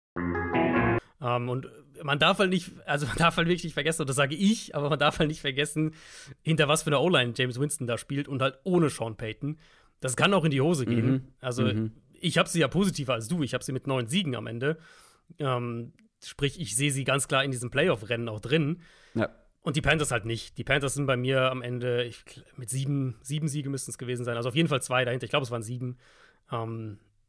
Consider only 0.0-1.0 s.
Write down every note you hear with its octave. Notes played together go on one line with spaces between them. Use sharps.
F2
G#4
B2 E3 F#3 B3
B1 A#2 F4 C#5